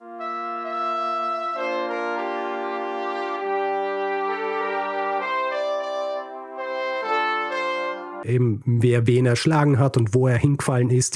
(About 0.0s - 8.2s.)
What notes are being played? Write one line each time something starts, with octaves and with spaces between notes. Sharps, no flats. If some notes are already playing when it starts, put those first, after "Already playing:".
Already playing: A#3 F4
E5
E5
A#3 D4 F4 C5
A#4
G4
G3 D4 G4
A4
A#4
A#4
C4 E4 G4 C5
D5
D5
C5
G3 D4 F4 A4
C5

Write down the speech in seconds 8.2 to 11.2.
eben wer wen erschlagen hat und wo er hingefallen ist,